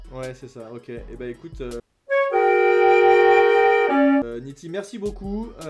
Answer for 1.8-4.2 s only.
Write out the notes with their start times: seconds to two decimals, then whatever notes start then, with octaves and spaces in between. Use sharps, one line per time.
2.10 C#5
2.33 F#4 G#4 A#4 G5
3.89 C#4 D5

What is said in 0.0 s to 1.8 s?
Ouais, c'est ça, ok. Et eh ben écoute,